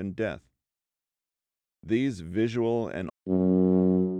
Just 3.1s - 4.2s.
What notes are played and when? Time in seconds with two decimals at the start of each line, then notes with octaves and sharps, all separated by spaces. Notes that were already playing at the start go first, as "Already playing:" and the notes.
3.28 F#2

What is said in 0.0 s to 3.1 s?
and death. These visual and